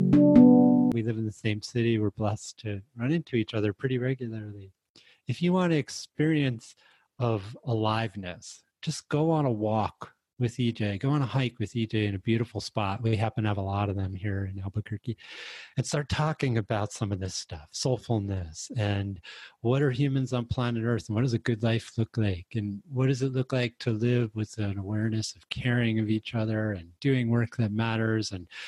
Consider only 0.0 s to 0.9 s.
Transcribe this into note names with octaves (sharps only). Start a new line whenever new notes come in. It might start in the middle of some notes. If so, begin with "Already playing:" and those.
Already playing: C#3 F#3 A#3
D4
B3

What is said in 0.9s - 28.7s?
We live in the same city. We're blessed to run into each other pretty regularly. If you want an experience of aliveness, just go on a walk with EJ, go on a hike with EJ in a beautiful spot. We happen to have a lot of them here in Albuquerque and start talking about some of this stuff, soulfulness and what are humans on planet Earth and what does a good life look like? And what does it look like to live with an awareness of caring of each other and doing work that matters and